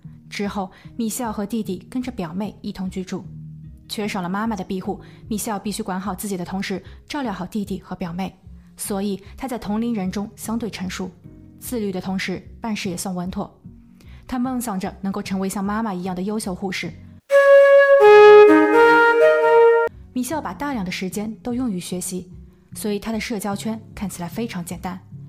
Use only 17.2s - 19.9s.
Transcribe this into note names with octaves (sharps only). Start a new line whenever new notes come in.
C#5
G#4
D#4
A#4
D#5
A#4